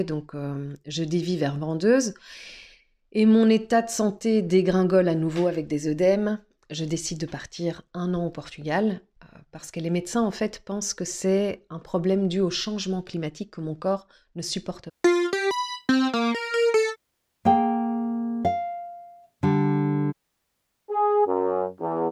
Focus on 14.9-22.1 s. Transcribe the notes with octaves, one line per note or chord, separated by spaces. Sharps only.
F4
G4
B5
C4
A#3
A#4
A#4
A4
A#3 G#4 G5
F5
D3 G3
G#4
F#2
E2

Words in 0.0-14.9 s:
donc euh, je dévie vers vendeuse. Et mon état de santé dégringole à nouveau avec des œdèmes, je décide de partir un an au Portugal euh, parce que les médecins en fait pensent que c'est un problème dû au changement climatique que mon corps ne supporte